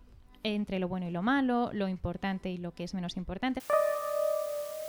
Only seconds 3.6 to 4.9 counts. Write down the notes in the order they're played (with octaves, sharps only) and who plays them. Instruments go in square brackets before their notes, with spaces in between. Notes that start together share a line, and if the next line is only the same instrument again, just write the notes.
[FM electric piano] D5 D#5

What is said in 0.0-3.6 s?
entre lo bueno y lo malo, lo importante y lo que es menos importante.